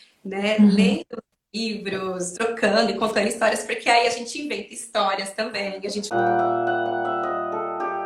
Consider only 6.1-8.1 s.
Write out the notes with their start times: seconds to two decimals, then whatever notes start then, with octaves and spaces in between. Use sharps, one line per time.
6.11 A#2 G3 A#3 F#5
6.18 G5
6.26 F#5
6.39 E5
6.67 F#5
6.86 F#5
7.05 E5
7.23 D#5
7.52 A4
7.80 G4